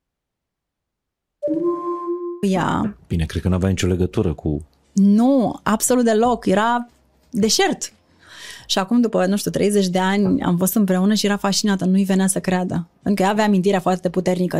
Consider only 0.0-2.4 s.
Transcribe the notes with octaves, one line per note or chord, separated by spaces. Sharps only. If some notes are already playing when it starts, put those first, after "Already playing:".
D5
D#4
E4
F4